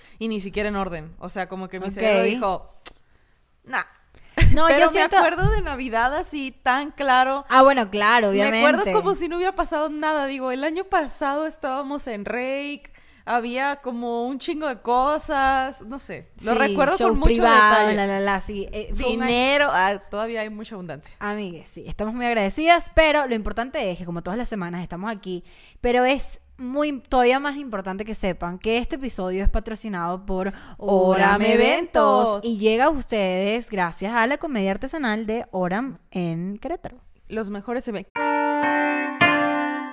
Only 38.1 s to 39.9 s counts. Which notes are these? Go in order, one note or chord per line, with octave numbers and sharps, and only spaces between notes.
D4 A#4
C4 F#4
C4 D4 F4 D5